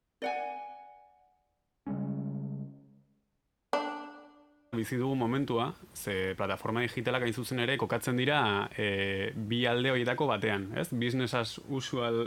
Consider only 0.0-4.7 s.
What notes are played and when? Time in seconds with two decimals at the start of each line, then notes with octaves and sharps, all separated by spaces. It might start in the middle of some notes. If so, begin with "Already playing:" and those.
0.22 D5 F#5 G#5
1.87 C#3 G3 G#3 C#4
3.73 D4